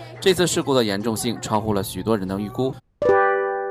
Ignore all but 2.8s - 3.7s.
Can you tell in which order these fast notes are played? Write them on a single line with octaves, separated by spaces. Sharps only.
D5 B4 G4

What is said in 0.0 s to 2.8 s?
这次事故的严重性超乎了许多人的预估。